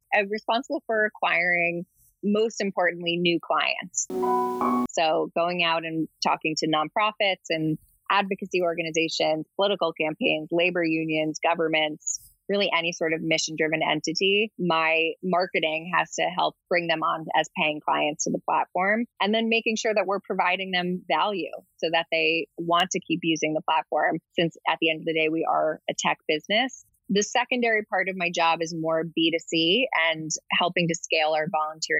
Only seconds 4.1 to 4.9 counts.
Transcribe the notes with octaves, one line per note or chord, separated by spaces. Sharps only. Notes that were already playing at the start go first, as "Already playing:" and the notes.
Already playing: F#2 F#3 B3
F#5 B5
B2 B3 D#4 G#5 C#6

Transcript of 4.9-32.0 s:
So going out and talking to nonprofits and advocacy organizations, political campaigns, labor unions, governments, really any sort of mission driven entity, my marketing has to help bring them on as paying clients to the platform and then making sure that we're providing them value so that they want to keep using the platform. Since at the end of the day, we are a tech business. The secondary part of my job is more B2C and helping to scale our volunteer